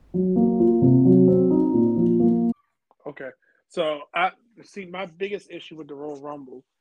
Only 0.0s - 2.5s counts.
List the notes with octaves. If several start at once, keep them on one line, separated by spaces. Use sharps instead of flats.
F#3
A#3
F4
C3
F#3
C4
D#4
A#2
F3
A#3